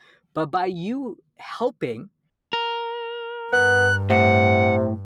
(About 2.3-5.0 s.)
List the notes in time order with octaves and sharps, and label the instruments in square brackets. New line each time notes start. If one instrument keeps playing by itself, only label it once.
[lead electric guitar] A#4
[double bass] G2 [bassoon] B3 [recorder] F#6
[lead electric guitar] A2 [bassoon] C3 [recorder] F#5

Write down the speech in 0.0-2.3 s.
But by you helping,